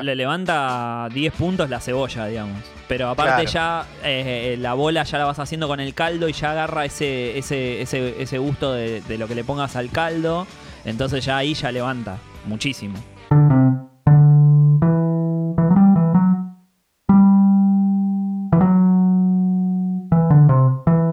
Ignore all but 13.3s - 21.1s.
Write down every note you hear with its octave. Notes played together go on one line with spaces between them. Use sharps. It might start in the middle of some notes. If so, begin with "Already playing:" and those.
D3
C3
D3
E3
E3
F#3
G3
E3
F#3
G3
E3
F#3
E3
D3
C3
E3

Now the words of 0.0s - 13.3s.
no, le levanta 10 puntos la cebolla, digamos. Pero aparte ya eh, la bola ya la vas haciendo con el caldo y ya agarra ese, ese, ese, ese gusto de, de lo que le pongas al caldo. Entonces ya ahí ya levanta muchísimo.